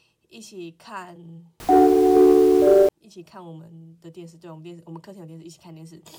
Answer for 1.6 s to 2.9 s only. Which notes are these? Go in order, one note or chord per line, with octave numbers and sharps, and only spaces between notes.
D4 F#4 A4 F#5
D4 F#4 A4
G4 D5